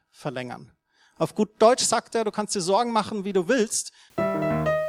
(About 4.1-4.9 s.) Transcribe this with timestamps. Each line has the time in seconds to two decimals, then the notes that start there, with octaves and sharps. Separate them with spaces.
4.18 G3 E5
4.34 D#3
4.42 E5
4.50 D#2
4.66 D#5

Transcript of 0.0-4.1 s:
verlängern. Auf gut Deutsch sagt er, du kannst dir Sorgen machen, wie du willst,